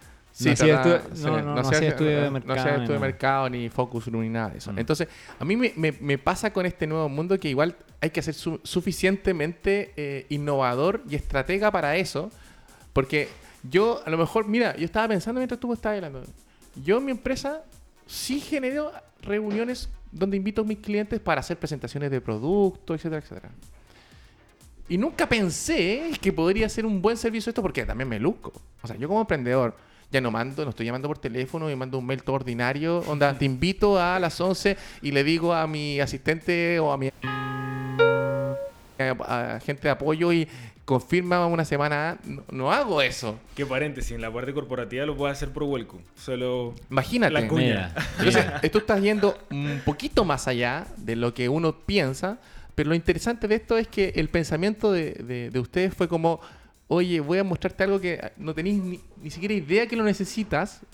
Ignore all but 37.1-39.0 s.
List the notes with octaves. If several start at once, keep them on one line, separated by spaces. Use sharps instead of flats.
C3 G#4
A#4 C#5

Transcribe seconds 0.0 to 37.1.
Sí, no hacía trata- estu- sí, no, no, no hacía estudio de mercado. No hacía estudio de mercado, ni focus ni nada de eso. Mm. Entonces, a mí me, me- me pasa con este nuevo mundo que igual hay que ser su- suficientemente eh, innovador y estratega para eso. Porque yo, a lo mejor, mira, yo estaba pensando mientras tú estabas hablando. Yo en mi empresa sí genero reuniones donde invito a mis clientes para hacer presentaciones de productos, etcétera, etcétera. Y nunca pensé que podría ser un buen servicio esto porque también me luzco. O sea, yo como emprendedor ya no mando, no estoy llamando por teléfono y mando un mail todo ordinario. Onda, te invito a las 11 y le digo a mi asistente o a mi